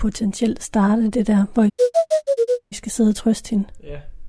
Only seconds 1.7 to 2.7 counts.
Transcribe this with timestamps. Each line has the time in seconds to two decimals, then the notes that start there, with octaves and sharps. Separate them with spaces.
1.79 B4
1.95 E5
2.11 D#5
2.27 C#5
2.38 A#4
2.48 B4